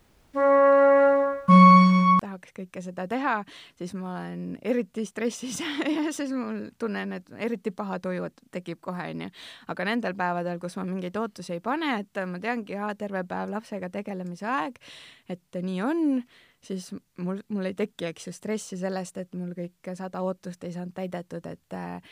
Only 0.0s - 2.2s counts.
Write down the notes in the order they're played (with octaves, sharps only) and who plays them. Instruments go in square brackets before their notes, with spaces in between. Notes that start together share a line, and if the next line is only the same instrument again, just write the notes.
[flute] C#4
[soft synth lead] F#3 [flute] C#6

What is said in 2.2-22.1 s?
tahaks kõike seda teha, siis ma olen eriti stressis ja siis mul tunnen, et eriti paha tuju tekib kohe, on ju. aga nendel päevadel, kus ma mingeid ootusi ei pane, et ma teangi, aa, terve päev lapsega tegelemise aeg, et nii on, siis mul, mul ei teki, eks ju, stressi sellest, et mul kõik sada ootust ei saanud täidetud, et